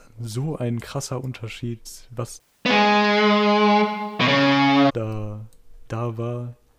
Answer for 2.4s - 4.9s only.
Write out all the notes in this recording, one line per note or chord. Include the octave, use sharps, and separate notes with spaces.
B3
G#3
B2
C#3